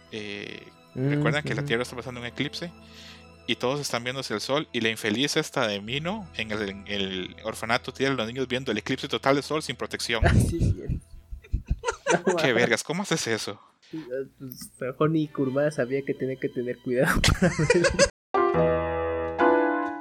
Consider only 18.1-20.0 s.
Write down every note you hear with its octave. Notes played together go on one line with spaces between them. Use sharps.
F4 G4
E2 D#5
D4 E4 F4 B4 F5 G#5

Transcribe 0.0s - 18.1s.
Eh, mm, recuerdan que la Tierra está pasando un eclipse y todos están viendo hacia el sol y la infeliz esta de Mino en el, orfanato tiene a los niños viendo el eclipse total de sol sin protección. Qué vergas, ¿cómo haces eso? Pues, Kurma sabía que tenía que tener cuidado.